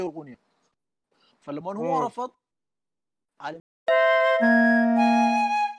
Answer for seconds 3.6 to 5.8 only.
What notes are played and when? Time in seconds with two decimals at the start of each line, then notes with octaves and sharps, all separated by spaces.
3.88 C5 E5
4.42 A#3 G#6
4.97 G#5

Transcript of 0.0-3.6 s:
له اغنيه فلما هو مم. رفض علي